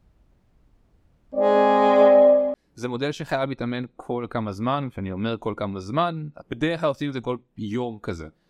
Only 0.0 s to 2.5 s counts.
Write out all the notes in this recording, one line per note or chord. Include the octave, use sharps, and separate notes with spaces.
G#3 C4 D5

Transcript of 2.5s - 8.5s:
זה מודל שחייב להתאמן כל כמה זמן כשאני אומר כל כמה זמן בדרך כלל עושים את זה כל יום כזה.